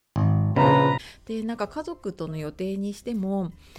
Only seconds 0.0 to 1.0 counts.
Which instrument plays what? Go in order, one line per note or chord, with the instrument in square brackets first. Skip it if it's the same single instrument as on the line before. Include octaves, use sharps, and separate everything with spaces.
[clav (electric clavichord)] G#1
[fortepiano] A#1 A#2 F3 [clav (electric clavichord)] C#3 [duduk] B4 [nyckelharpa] A#5